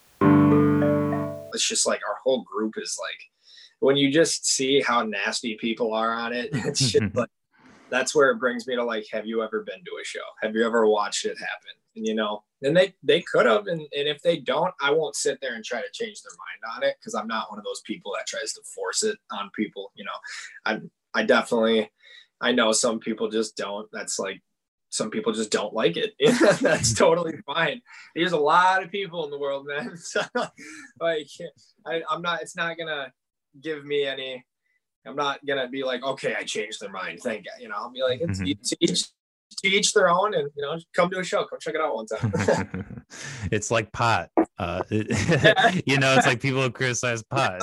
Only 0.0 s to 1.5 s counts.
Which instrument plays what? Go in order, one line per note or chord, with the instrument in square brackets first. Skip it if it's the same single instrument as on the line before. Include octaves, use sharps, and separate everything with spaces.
[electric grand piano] G2 D3 A3 D4 [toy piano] G4
[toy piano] A4
D5
E5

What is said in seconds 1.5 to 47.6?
It's just like our whole group is like when you just see how nasty people are on it, it's just like that's where it brings me to like, have you ever been to a show? Have you ever watched it happen? And you know, and they they could have, and, and if they don't, I won't sit there and try to change their mind on it because I'm not one of those people that tries to force it on people. You know, I I definitely I know some people just don't. That's like some people just don't like it. That's totally fine. There's a lot of people in the world, man. So, like, I, I'm not. It's not gonna give me any. I'm not gonna be like, okay, I changed their mind. Thank you. You know, I'll be like, it's mm-hmm. to each to each their own, and you know, come to a show, come check it out one time. it's like pot. Uh, it, you know, it's like people who criticize pot.